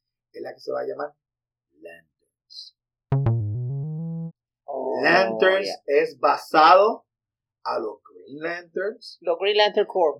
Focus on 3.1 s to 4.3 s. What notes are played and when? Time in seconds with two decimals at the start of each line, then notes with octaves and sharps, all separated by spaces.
3.12 C#3
3.26 A#2
3.40 G#2
3.55 B2
3.70 C#3
3.83 D#3
3.99 E3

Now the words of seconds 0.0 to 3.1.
es la que se va a llamar Lanterns.